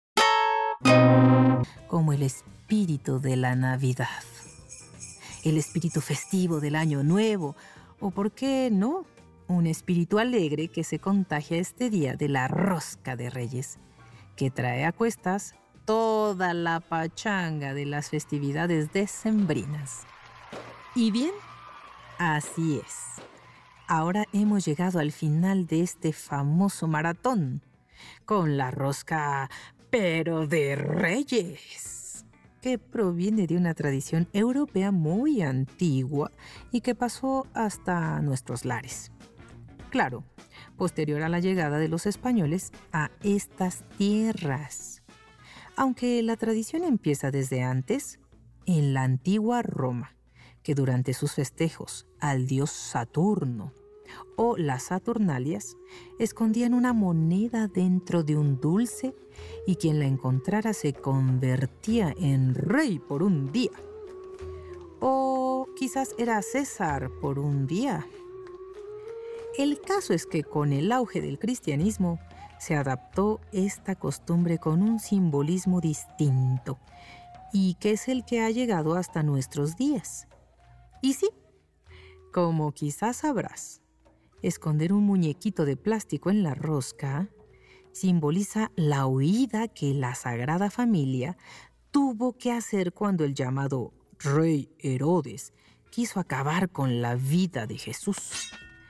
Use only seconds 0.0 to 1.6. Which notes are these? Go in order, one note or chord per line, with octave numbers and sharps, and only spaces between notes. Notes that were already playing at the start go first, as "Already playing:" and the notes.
A4 C#5 A#5
B2 C4 D#4 C5 D#6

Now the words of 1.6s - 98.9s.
como el espíritu espíritu de la Navidad, el espíritu festivo del Año Nuevo, o por qué no, un espíritu alegre que se contagia este día de la rosca de Reyes, que trae a cuestas toda la pachanga de las festividades decembrinas. Y bien, así es. Ahora hemos llegado al final de este famoso maratón, con la rosca, pero de Reyes que proviene de una tradición europea muy antigua y que pasó hasta nuestros lares. Claro, posterior a la llegada de los españoles a estas tierras. Aunque la tradición empieza desde antes, en la antigua Roma, que durante sus festejos al dios Saturno o las Saturnalias escondían una moneda dentro de un dulce y quien la encontrara se convertía en rey por un día. O quizás era César por un día. El caso es que con el auge del cristianismo se adaptó esta costumbre con un simbolismo distinto y que es el que ha llegado hasta nuestros días. Y sí, como quizás sabrás, esconder un muñequito de plástico en la rosca simboliza la huida que la Sagrada Familia tuvo que hacer cuando el llamado rey Herodes quiso acabar con la vida de Jesús,